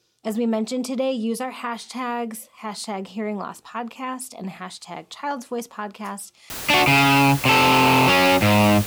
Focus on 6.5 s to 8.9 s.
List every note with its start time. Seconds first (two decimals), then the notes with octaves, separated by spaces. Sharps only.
6.70 D4 F#4
6.87 C#3
7.45 C3 A4
8.07 F#3 C#4
8.42 G#2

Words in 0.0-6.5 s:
As we mentioned today, use our hashtags, hashtag hearing loss podcast and hashtag child's voice podcast